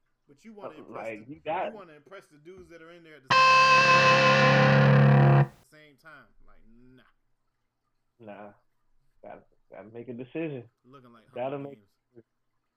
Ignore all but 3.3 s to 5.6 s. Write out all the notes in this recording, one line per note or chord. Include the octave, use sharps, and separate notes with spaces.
C#2 C5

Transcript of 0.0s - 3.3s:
but you want to impress. Like, the, you got- want to impress the dudes that are in there at the